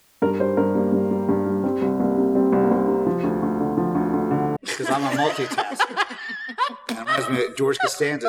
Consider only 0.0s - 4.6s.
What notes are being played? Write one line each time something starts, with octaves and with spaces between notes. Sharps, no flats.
G2 A#4
G3 C5
G2 A#4
G3 A#3
G2
G3
G2
G3
G3 C4
C2
C2 A#3
C3
G3 C4
C2
A#3
C2 C4
C3
F3
D2
D2
D3
F3
D2
D2
D3